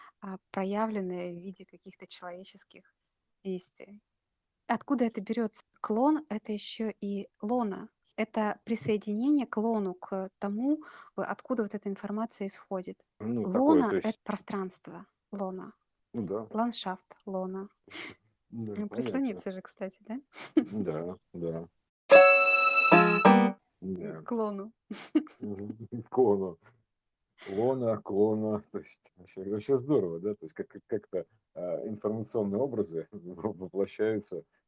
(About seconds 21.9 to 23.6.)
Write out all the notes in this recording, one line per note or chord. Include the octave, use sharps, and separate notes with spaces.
C#5 F#5 E6
F3 G#3 F4
G3 A#3 B3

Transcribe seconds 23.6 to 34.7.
да. К лону. Мгм. Клону. Лона, клона, то есть вообще, вообще здорово, да, то есть как, как-то а, информационные образы воплощаются,